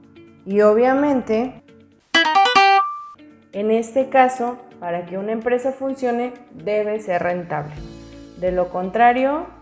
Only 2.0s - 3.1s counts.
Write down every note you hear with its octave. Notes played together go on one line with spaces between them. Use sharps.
E4
D#4
G4
B4
G4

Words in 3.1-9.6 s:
en este caso, para que una empresa funcione, debe ser rentable. De lo contrario,